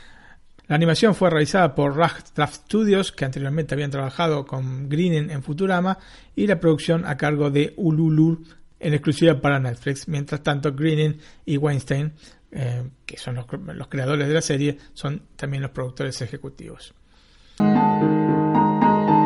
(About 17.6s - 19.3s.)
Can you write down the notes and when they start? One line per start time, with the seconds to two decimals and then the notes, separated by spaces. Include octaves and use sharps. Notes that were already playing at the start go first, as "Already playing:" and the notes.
Already playing: D#3 G#3 F#5
17.75 G#3 A5
18.01 D#3
18.29 D#3
18.55 G#3 A#5
18.81 G#3 A#5
19.08 D#3 A5